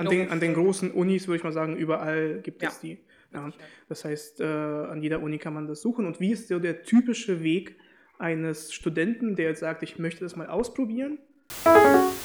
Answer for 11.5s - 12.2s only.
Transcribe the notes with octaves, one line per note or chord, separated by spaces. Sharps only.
E4
G#4
C#4
F#4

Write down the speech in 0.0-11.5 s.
An den, an den, großen Unis würde ich mal sagen, überall gibt ja. es die. Ja. Das heißt, äh, an jeder Uni kann man das suchen. Und wie ist so der typische Weg eines Studenten, der jetzt sagt, ich möchte das mal ausprobieren?